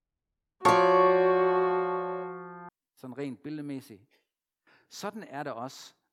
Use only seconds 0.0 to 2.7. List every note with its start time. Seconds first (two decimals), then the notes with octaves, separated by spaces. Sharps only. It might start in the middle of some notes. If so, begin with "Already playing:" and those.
0.65 F3 F#4 C#5 D5 C#6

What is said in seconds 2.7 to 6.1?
Sådan rent billedmæssigt. Sådan er det også